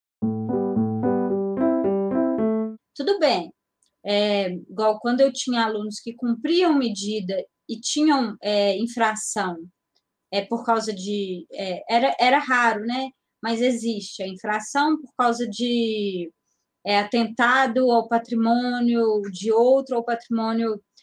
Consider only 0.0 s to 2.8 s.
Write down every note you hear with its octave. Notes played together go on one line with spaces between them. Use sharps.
A2
G3 B3
A2
G3 B3
G3
C4 E4
G3
C4 E4
A3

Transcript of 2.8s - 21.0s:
tudo bem. É, igual quando eu tinha alunos que cumpriam medida e tinham é, infração é, por causa de. É, era, era raro, né? Mas existe a infração por causa de é, atentado ao patrimônio de outro, ou patrimônio